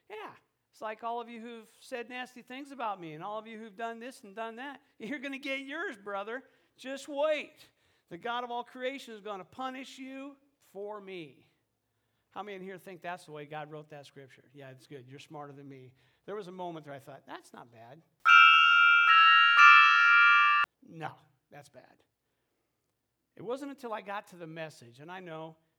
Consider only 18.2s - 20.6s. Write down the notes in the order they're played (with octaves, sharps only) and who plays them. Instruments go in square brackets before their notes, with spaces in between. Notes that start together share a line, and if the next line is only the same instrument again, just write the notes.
[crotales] E6 F6 G6 D7 E7 F7
E6 G#6 A#6 F7
D6 E6 F6 A6 D7 E7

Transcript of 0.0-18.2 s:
Yeah, it's like all of you who've said nasty things about me and all of you who've done this and done that. You're going to get yours, brother. Just wait. The God of all creation is going to punish you for me. How many in here think that's the way God wrote that scripture? Yeah, it's good. You're smarter than me. There was a moment where I thought, that's not bad.